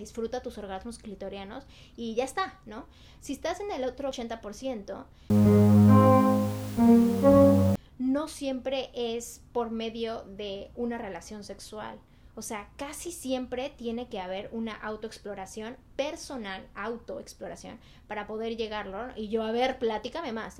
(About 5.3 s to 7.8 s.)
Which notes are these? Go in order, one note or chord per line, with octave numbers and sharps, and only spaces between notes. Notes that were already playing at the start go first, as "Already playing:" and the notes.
Already playing: G#2
G#3
C4
G2 A#3
C#4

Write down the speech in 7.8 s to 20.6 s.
no siempre es por medio de una relación sexual o sea, casi siempre tiene que haber una autoexploración personal, autoexploración, para poder llegarlo. Y yo, a ver, platícame más.